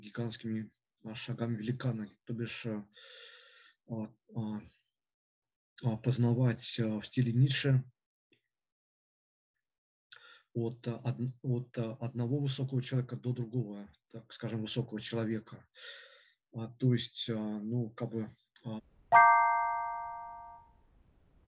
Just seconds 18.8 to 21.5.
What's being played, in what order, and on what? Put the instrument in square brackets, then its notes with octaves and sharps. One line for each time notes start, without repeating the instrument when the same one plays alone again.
[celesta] F5 A5 A#5 D6 G6 C7